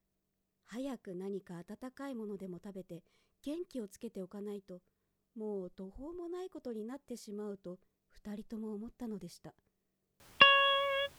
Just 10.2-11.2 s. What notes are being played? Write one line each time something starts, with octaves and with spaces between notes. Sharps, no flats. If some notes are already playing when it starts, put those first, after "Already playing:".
C#5